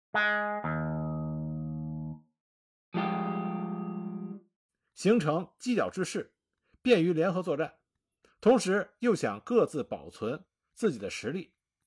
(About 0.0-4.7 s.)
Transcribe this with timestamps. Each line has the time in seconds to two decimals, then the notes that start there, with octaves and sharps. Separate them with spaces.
0.14 G#3
0.64 D#2
2.94 F3 G3 G#3 F4 G4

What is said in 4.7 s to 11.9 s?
形成犄角之势，便于联合作战。同时又想各自保存自己的实力，